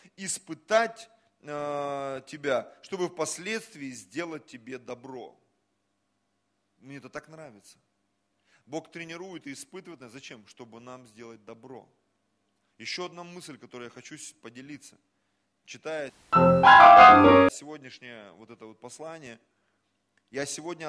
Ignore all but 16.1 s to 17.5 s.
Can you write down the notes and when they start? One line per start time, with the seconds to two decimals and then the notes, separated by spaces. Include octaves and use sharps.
16.33 F1 E6
16.63 G5 G#5 B5 C6 F6 G#6
16.78 E5 F5 G5 D6
16.96 C5 E5 F#5 D#6 F6 C7
17.08 G2
17.24 C#4 A#4 C#5